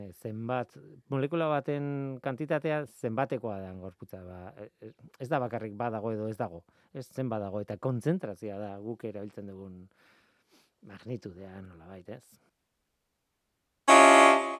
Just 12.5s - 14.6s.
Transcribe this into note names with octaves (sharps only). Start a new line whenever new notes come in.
C#4 D4 E4 F4 G4 D#5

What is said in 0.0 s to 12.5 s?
eh, zenbat, molekula baten kantitatea zenbatekoa da gorputza, ba, eh, ez da bakarrik badago edo ez dago, ez zen badago, eta kontzentrazioa da guk erabiltzen dugun magnitudea nola ez?